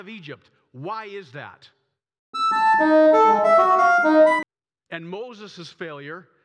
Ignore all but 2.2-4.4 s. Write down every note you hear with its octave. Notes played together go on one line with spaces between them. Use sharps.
E6
A5
D#4
A4
G#3
E5
F#4
F5
D#4
B5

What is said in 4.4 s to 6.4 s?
And Moses' failure